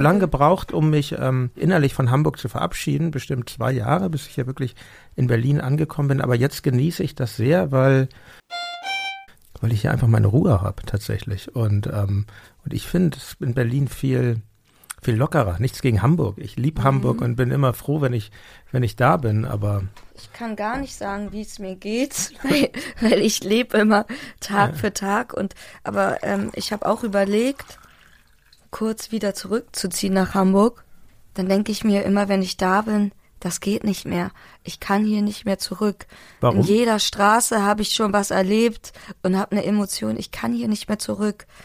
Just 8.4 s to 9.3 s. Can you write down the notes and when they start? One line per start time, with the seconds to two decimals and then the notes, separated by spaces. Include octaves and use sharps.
8.51 F5
8.83 G5